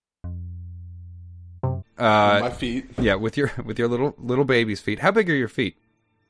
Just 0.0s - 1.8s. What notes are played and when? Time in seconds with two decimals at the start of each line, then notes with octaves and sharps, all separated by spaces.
0.24 F2
1.63 F#2 C3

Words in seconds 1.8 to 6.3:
Uh, my feet, yeah, with your with your little little baby's feet. How big are your feet?